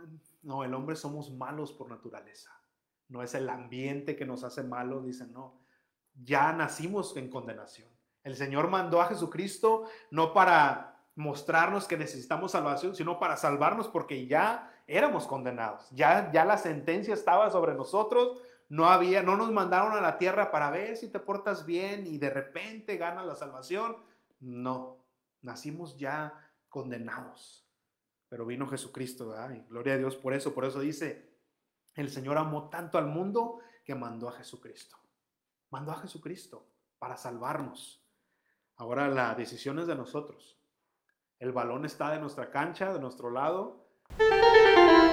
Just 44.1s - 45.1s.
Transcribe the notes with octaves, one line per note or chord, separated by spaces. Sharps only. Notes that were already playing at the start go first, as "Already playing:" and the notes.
A4
G4
A#4
A4
G4
F4
E4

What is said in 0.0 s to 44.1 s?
no, el hombre somos malos por naturaleza. No es el ambiente que nos hace malos, dicen, no. Ya nacimos en condenación. El Señor mandó a Jesucristo no para mostrarnos que necesitamos salvación, sino para salvarnos porque ya éramos condenados. Ya, ya la sentencia estaba sobre nosotros. No había, no nos mandaron a la tierra para ver si te portas bien y de repente ganas la salvación. No, nacimos ya condenados. Pero vino Jesucristo, ¿verdad? Y gloria a Dios por eso. Por eso dice, el Señor amó tanto al mundo que mandó a Jesucristo. Mandó a Jesucristo para salvarnos. Ahora la decisión es de nosotros. El balón está de nuestra cancha, de nuestro lado.